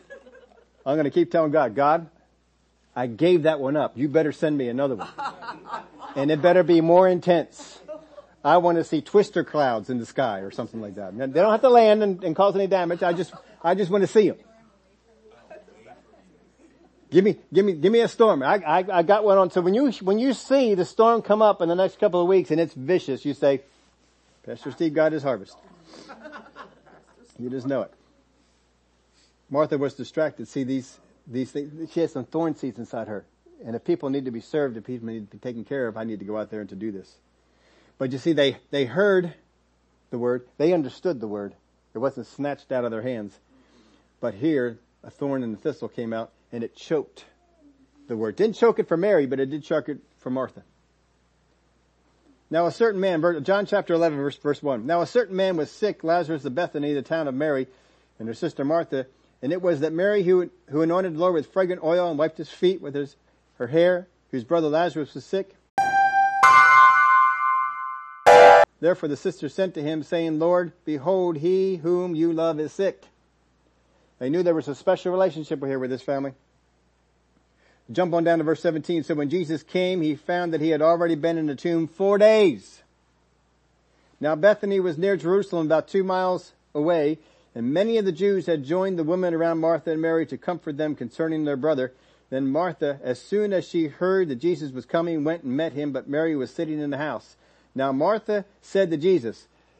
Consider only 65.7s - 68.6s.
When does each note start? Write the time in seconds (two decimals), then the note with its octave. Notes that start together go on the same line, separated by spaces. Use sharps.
65.78 G5
66.43 C6 D6 E6 F#6 C7
68.26 B4 D5 E5 F5 G5 G#5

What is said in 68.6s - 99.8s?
Therefore the sister sent to him saying, Lord, behold, he whom you love is sick. They knew there was a special relationship here with this family. Jump on down to verse 17. So when Jesus came, he found that he had already been in the tomb four days. Now Bethany was near Jerusalem, about two miles away, and many of the Jews had joined the women around Martha and Mary to comfort them concerning their brother. Then Martha, as soon as she heard that Jesus was coming, went and met him, but Mary was sitting in the house. Now Martha said to Jesus,